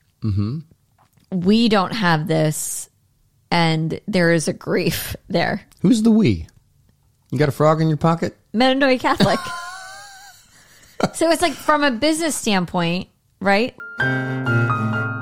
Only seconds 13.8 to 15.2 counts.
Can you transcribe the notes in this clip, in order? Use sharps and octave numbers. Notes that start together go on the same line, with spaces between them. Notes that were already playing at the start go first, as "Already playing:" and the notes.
Already playing: F6
C3 G6
A#2 F6
D#6
A2
F6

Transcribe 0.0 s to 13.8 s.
Mm-hmm. We don't have this, and there is a grief there. Who's the we? You got a frog in your pocket? Metanoia Catholic. so it's like from a business standpoint, right?